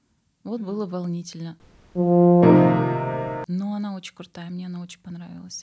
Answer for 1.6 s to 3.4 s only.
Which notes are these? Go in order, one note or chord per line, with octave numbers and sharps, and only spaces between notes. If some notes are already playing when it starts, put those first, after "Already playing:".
F3
C3 D#3 A#3 D#4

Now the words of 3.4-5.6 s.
Но она очень крутая, мне она очень понравилась.